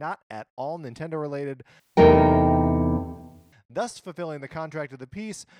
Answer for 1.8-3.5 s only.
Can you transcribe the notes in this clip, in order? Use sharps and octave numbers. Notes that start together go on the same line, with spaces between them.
E2 C3 A3 D#4 A#4 G5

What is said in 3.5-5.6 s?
thus fulfilling the contract of the piece.